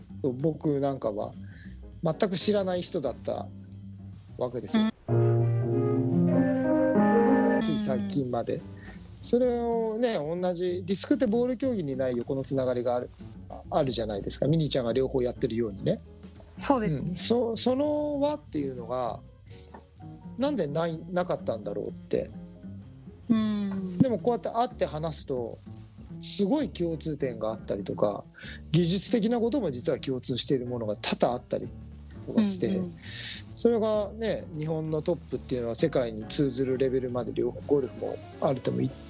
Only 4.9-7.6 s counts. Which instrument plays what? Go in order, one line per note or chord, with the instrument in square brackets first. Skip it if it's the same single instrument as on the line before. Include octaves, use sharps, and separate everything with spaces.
[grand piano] A#2 [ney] G#4
[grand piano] A#2 [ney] G4
[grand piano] A#2
[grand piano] C3 [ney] G#4
[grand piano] C3
F3
[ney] D#5
[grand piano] C4 [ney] D5
[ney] C5
[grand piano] D#4
[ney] C5
[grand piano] G#3 [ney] D5
[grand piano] A#3
C4
A#3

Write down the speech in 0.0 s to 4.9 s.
と僕なんかは全く知らない人だったわけですようん。